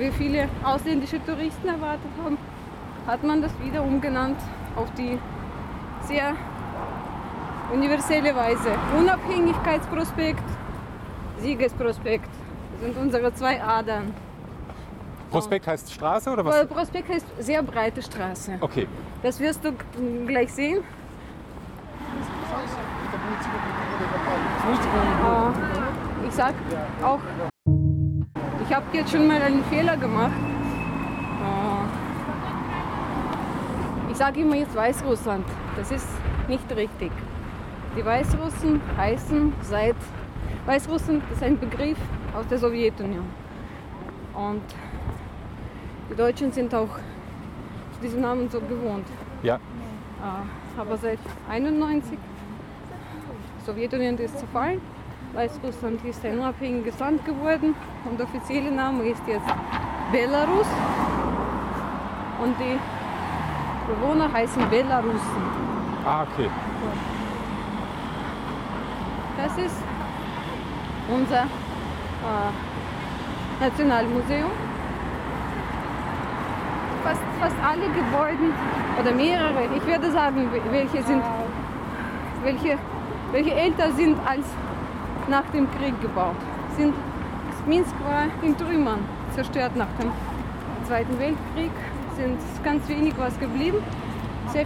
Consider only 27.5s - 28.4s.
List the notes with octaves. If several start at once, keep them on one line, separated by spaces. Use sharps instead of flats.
F2 A2 D3 D#4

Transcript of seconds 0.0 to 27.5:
wir viele ausländische Touristen erwartet haben, hat man das wieder umgenannt auf die sehr universelle Weise. Unabhängigkeitsprospekt, Siegesprospekt. Das sind unsere zwei Adern. Prospekt heißt Straße oder was? Weil Prospekt heißt sehr breite Straße. Okay. Das wirst du gleich sehen. Äh, ich sag auch,